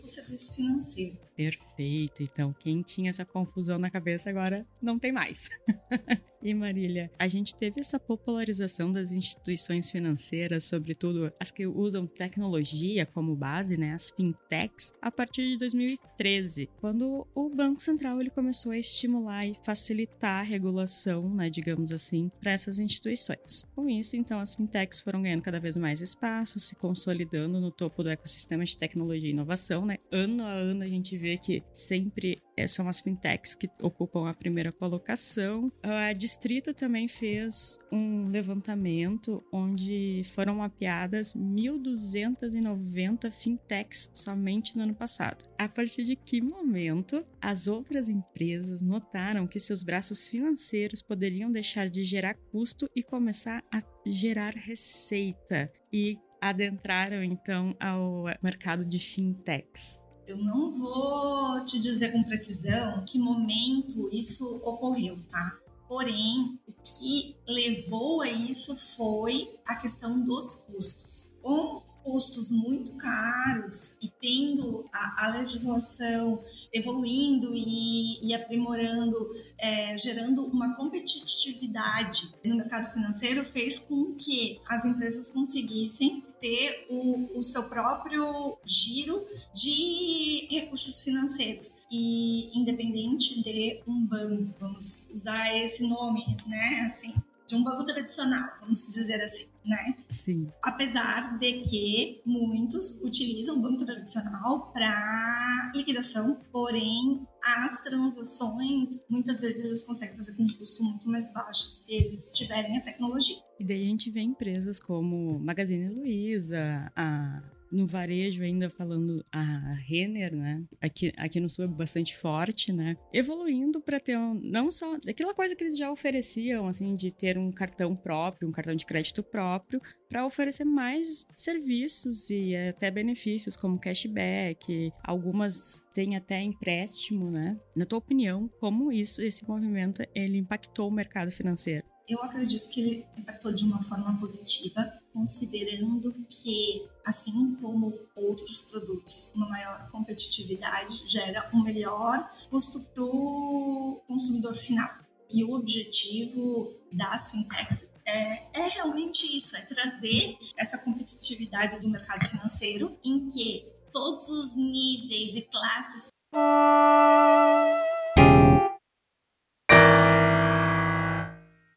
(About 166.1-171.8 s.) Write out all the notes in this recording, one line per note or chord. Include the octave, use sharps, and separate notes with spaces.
D4 E5
E1 C#3 F4 G4 G#4
G#1 E3 A#4 D5 A#6 D7